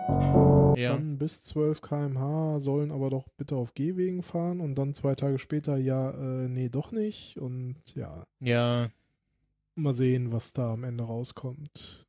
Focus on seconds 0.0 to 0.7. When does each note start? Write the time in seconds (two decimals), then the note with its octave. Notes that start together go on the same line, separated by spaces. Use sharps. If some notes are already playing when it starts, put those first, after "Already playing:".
Already playing: F#5
0.09 F#1
0.34 E2 C#3 F#3 A3